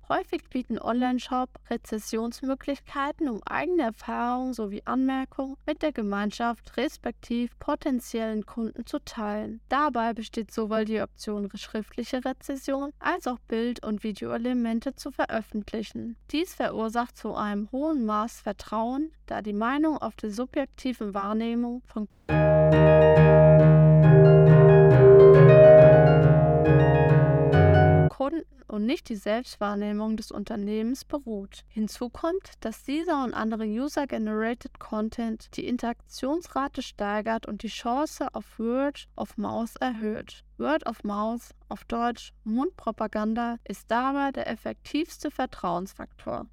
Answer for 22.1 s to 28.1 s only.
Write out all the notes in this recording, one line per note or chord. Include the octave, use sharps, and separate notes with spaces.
D#2 D#3 G#5
D#2 D#3 A#5
G#5
A#5
D#2 D#3 G#5
D#2 D#3
C2 C3 D#3 G#5
F5
C2 C3 D#3 A#5
G#5
C2 C3 D#3
C5
C2 C3 D#3 C#5
D#5
F#5
D#2 C#3 G#5
F#5
F5
D#2 C#3
D#2 C#3 G#5
A#5
G#5
D#2 C#3
F#2 D#3 F#5
F#5